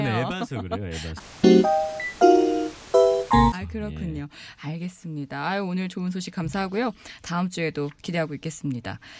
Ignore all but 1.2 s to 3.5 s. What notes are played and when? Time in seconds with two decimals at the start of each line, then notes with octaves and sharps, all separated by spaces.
1.44 F#3 A3 C4 D#4 F#4 G4
1.64 D#5 G5
2.00 B6
2.21 D#4 F4 F#4 A#4 F5
2.94 G4 B4 E5
3.31 A1 C3 A#3 G#5 A#5 C6